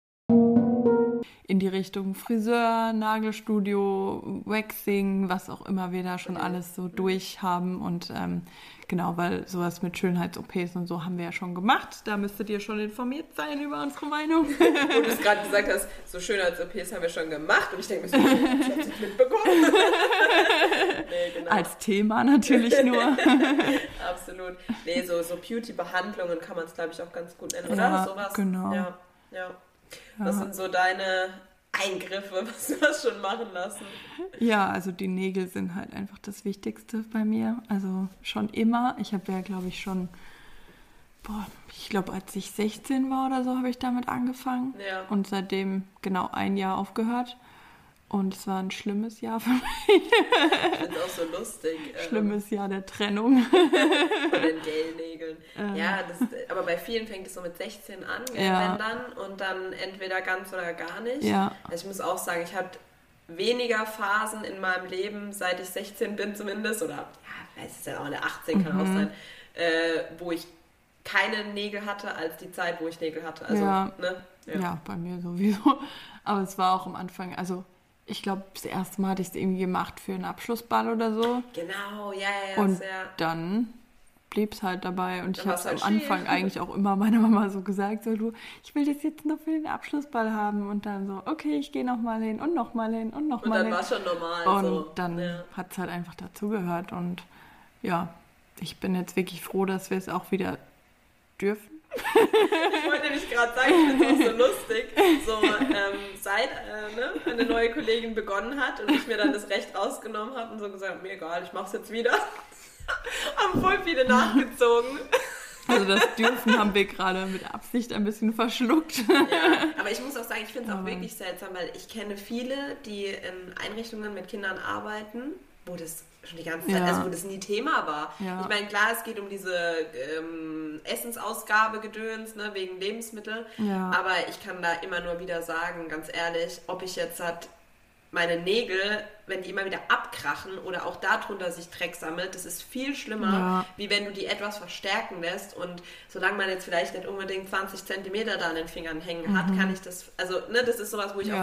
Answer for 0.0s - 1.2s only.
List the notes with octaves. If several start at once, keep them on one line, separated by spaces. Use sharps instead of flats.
A#3
B3
A#4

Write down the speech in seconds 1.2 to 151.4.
in die Richtung Friseur, Nagelstudio, Waxing, was auch immer wir da schon alles so durch haben und ähm, genau, weil sowas mit Schönheits-OPs und so haben wir ja schon gemacht, da müsstet ihr schon informiert sein über unsere Meinung. Wo du es gerade gesagt hast, so schön als OPs haben wir schon gemacht und ich denke mir so, ich hab's nicht mitbekommen. nee, genau. Als Thema natürlich nur. Absolut. Nee, so, so Beauty-Behandlungen kann man es, glaube ich, auch ganz gut nennen, oder? Ja, Sowas. genau. Ja, ja. Was Ja. sind so deine Eingriffe, was du hast schon machen lassen? Ja, also die Nägel sind halt einfach das Wichtigste bei mir. Also schon immer. Ich habe ja, glaube ich, schon, boah, ich glaube, als ich 16 war oder so, habe ich damit angefangen. Ja. Und seitdem genau ein Jahr aufgehört. Und es war ein schlimmes Jahr für mich. Ich finde es auch so lustig. ähm, Schlimmes Jahr der Trennung. Von den Gelnägeln. Ja, das, aber bei vielen fängt es so mit 16 an, Ja. wenn dann. Und dann entweder ganz oder gar nicht. Ja. Also ich muss auch sagen, ich hatte weniger Phasen in meinem Leben, seit ich 16 bin zumindest, oder ja, weiß es ja auch, eine 18 kann Mhm. auch sein, äh, wo ich keine Nägel hatte, als die Zeit, wo ich Nägel hatte. Also, Ja. ne? Ja. bei mir sowieso. Aber es war auch am Anfang, also ich glaube, das erste Mal hatte ich es irgendwie gemacht für einen Abschlussball oder so. Genau, ja, ja, ja. Und sehr. dann blieb es halt dabei. Und ich Dann habe es am Anfang eigentlich auch immer meiner Mama so gesagt, so du, ich will das jetzt nur für den Abschlussball haben. Und dann so, okay, ich gehe nochmal hin und nochmal hin und Und nochmal dann hin. war es schon normal. und so. dann Ja. hat es halt einfach dazugehört. Und ja, ich bin jetzt wirklich froh, dass wir es auch wieder dürfen. Ich wollte nämlich gerade sagen, ich finde es auch so lustig. So, ähm, seit äh, ne, eine neue Kollegin begonnen hat und ich mir dann das Recht rausgenommen habe und so gesagt, mir egal, ich mach's jetzt wieder. Haben voll viele nachgezogen. Also das Dürfen haben wir gerade mit Absicht ein bisschen verschluckt. Ja, aber ich muss auch sagen, ich finde es auch wirklich seltsam, weil ich kenne viele, die in Einrichtungen mit Kindern arbeiten, wo das schon die ganze Zeit, Ja. also wo das nie Thema war. Ja. Ich meine, klar, es geht um diese ähm, Essensausgabe gedöns, ne, wegen Lebensmittel. Ja. Aber ich kann da immer nur wieder sagen, ganz ehrlich, ob ich jetzt halt meine Nägel, wenn die immer wieder abkrachen oder auch darunter sich Dreck sammelt, das ist viel schlimmer, Ja. wie wenn du die etwas verstärken lässt. Und solange man jetzt vielleicht nicht unbedingt 20 Zentimeter da an den Fingern hängen hat, kann ich das, also ne, das ist sowas, wo ich auch Mhm.